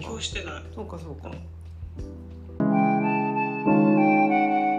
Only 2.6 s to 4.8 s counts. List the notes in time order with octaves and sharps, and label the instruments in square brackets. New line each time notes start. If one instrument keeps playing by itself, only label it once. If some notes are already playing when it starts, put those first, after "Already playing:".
Already playing: [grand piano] C#3 E3 G#3
[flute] G5
A5
A5
[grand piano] D#3 G#3 C#4 F4 [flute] A5
[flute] G5
F#5
F#5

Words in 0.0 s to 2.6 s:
今日してない。そうかそうか、